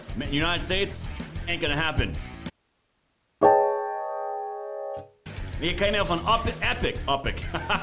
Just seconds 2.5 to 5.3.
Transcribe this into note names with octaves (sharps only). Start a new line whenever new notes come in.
G#4 B4 C#5 D#5 G5 A5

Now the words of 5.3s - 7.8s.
We came off an epic, epic.